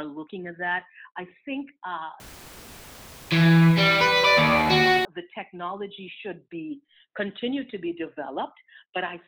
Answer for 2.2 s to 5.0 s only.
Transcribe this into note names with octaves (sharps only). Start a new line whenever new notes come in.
E3
G3
B4
D5
D#2
F#4